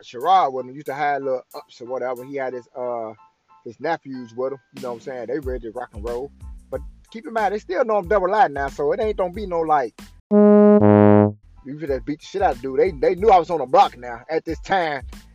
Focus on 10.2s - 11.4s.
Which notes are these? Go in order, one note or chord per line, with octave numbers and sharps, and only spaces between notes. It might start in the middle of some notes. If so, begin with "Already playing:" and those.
G#3
G#2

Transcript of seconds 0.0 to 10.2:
Sherrod when he used to have little ups or whatever. He had his uh his nephews with him. You know what I'm saying? They ready to rock and roll But keep in mind, they still know I'm double live now, so it ain't gonna be no like